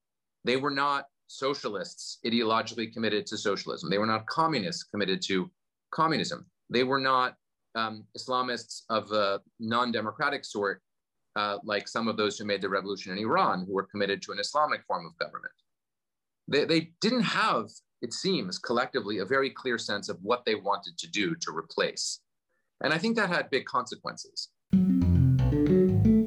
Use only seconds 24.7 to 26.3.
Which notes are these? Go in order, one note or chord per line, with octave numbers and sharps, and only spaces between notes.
F#3
C4
F2
C3
B1
D3
F#3
G#1
A3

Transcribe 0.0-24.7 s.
They were not socialists ideologically committed to socialism. They were not communists committed to communism. They were not um, Islamists of a non democratic sort, uh, like some of those who made the revolution in Iran, who were committed to an Islamic form of government. They, they didn't have, it seems, collectively, a very clear sense of what they wanted to do to replace. And I think that had big consequences.